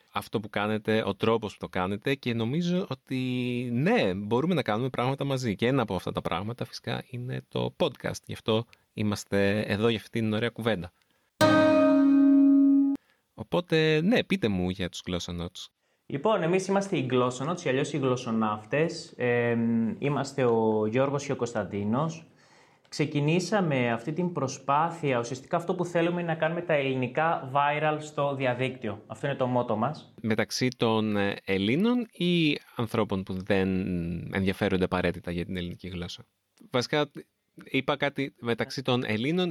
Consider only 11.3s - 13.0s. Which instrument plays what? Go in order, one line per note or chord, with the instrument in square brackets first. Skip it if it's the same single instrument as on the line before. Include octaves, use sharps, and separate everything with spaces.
[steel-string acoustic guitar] C#4 D#5 [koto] D#4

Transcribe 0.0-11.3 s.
αυτό που κάνετε, ο τρόπος που το κάνετε και νομίζω ότι ναι, μπορούμε να κάνουμε πράγματα μαζί. Και ένα από αυτά τα πράγματα φυσικά είναι το podcast. Γι' αυτό είμαστε εδώ για αυτήν την ωραία κουβέντα.